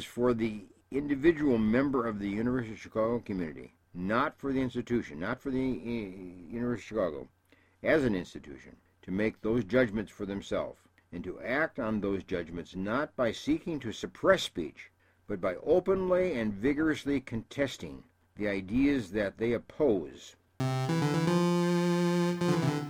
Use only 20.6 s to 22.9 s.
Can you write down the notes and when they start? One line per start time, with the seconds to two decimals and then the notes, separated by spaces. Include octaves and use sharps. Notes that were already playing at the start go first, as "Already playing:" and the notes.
Already playing: C3
20.89 E3
21.02 D3
21.14 E3
21.27 F3
22.41 F3
22.48 D3
22.53 E3
22.62 C3
22.67 D3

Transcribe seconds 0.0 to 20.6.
for the individual member of the University of Chicago community, not for the institution, not for the uh, University of Chicago, as an institution, to make those judgments for themselves, and to act on those judgments not by seeking to suppress speech, but by openly and vigorously contesting the ideas that they oppose,